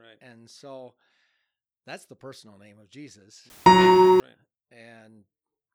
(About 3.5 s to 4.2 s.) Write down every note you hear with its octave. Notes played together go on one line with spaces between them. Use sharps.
F#3 A#5